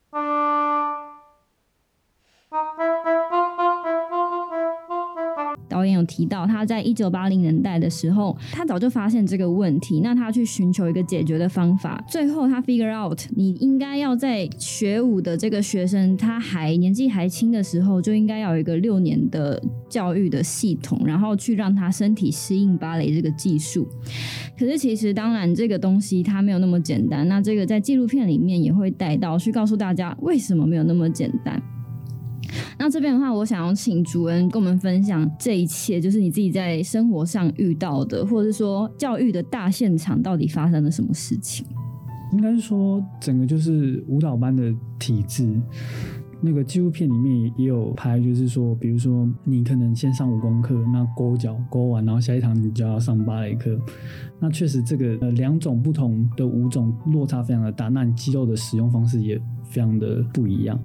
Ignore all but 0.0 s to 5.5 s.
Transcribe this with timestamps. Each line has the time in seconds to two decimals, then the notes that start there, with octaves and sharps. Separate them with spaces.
0.15 D4
2.53 D#4
2.79 E4
3.05 E4
3.31 F4
3.59 F4
3.84 E4
4.12 F4
4.31 F4
4.51 E4
4.90 F4
5.16 E4
5.37 D4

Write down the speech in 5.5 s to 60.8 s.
导演有提到，他在一九八零年代的时候，他早就发现这个问题，那他去寻求一个解决的方法。最后他 figure out，你应该要在学舞的这个学生他还年纪还轻的时候，就应该要有一个六年的教育的系统，然后去让他身体适应芭蕾这个技术。可是其实当然这个东西它没有那么简单。那这个在纪录片里面也会带到，去告诉大家为什么没有那么简单。那这边的话，我想要请主人跟我们分享这一切，就是你自己在生活上遇到的，或者是说教育的大现场到底发生了什么事情？应该是说，整个就是舞蹈班的体制。那个纪录片里面也有拍，就是说，比如说你可能先上武功课，那勾脚勾完，然后下一堂你就要上芭蕾课。那确实这个呃两种不同的舞种落差非常的大，那你肌肉的使用方式也非常的不一样。